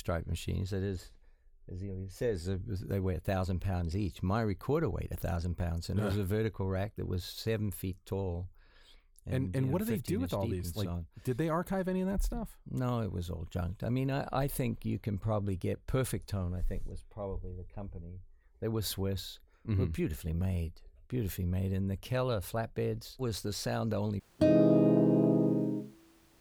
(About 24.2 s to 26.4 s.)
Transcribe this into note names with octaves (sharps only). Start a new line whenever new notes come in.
C3 E3 G#3 D#4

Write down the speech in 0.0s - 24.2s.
stripe machines. That is, as Ilya says, they weigh a thousand pounds each. My recorder weighed a thousand pounds, and it was a vertical rack that was seven feet tall. And and know, what do they do with all these? Like, so did they archive any of that stuff? No, it was all junked. I mean, I, I think you can probably get Perfectone. I think was probably the company. They were Swiss, were Mhm. beautifully made, beautifully made. And the Keller flatbeds was the sound only